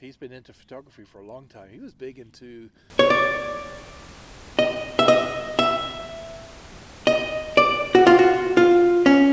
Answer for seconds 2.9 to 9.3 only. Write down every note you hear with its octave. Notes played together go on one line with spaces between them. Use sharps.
C#5
D5
D#5
E5
D#5
E5
D#5
D5
F#4
F4
F#4
F4
C#4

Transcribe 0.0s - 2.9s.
He's been into photography for a long time. He was big into